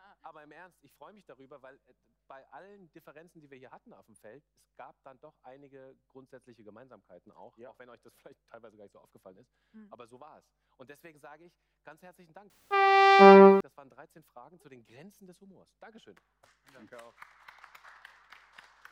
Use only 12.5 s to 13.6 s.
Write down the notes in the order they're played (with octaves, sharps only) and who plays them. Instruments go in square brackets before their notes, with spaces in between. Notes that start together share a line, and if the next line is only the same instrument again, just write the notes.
[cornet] G4
[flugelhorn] G3